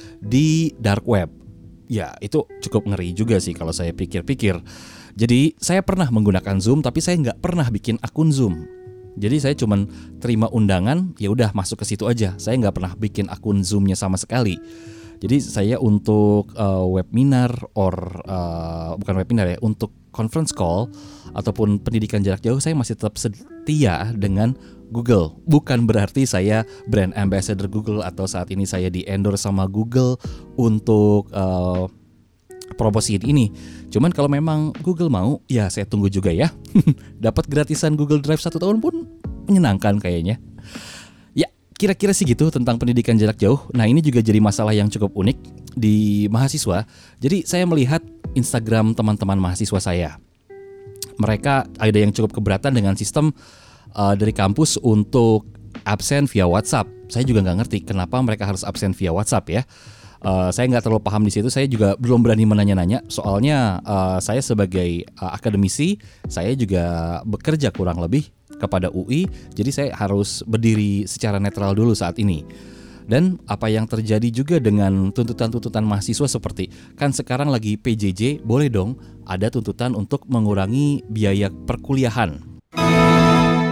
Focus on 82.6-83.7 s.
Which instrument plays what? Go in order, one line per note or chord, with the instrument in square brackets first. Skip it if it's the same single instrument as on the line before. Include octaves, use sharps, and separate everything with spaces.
[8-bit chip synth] A1 E4 D#6 [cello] E3 A4 [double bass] B3